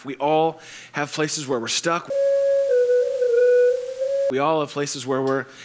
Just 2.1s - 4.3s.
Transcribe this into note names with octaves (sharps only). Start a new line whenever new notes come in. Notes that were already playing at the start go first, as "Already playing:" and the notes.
Already playing: C#5
B4
B4
C#5
C5
B4
A#4
B4
C5
C#5